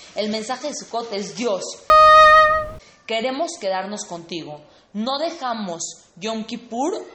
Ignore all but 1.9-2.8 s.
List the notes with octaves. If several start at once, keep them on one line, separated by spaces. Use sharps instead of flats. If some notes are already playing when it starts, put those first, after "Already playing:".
Already playing: D#5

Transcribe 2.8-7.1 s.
queremos quedarnos contigo. No dejamos Yom Kippur